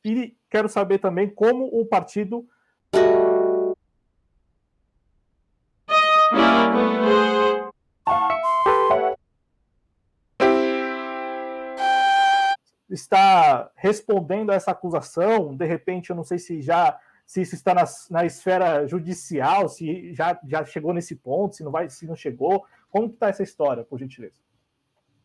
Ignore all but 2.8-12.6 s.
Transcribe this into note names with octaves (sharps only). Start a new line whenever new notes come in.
G3 A3 F#4 D#5
D#5
G3 A#3 C#4 E4 A#4 D5
A3 B3
G#4 C5 F#5
F5 F#5 A5 C#6
E5 C#7
C6
G4 A4 B4
C#5 E5 F#5
C4 E4 G4
G5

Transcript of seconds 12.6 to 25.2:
está respondendo a essa acusação. De repente, eu não sei se já se isso está na, na esfera judicial, se já, já chegou nesse ponto, se não vai, se não chegou. Como está essa história, por gentileza?